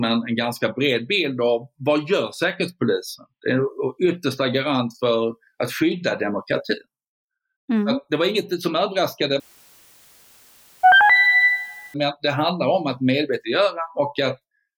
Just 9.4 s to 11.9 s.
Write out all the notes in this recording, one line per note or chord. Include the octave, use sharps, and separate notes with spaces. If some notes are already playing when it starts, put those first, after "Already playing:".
F#5
G6
G#5
B6